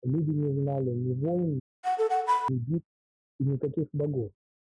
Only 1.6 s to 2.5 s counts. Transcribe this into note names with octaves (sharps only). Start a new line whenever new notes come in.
F#5
A4
F#5
B5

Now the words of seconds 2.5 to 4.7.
ни битв и никаких богов,